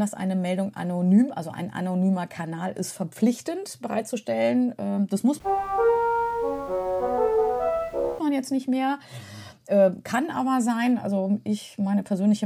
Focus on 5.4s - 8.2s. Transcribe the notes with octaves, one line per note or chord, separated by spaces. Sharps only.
G4
A#4
C#4
F#3
B3
A4
B3
E5
C#2